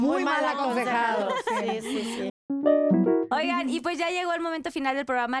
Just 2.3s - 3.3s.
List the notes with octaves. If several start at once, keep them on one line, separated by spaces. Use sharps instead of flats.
C#4
D4 F#4 D5 D#5
F#3 G3 B3 E4
E4 F#4 A#4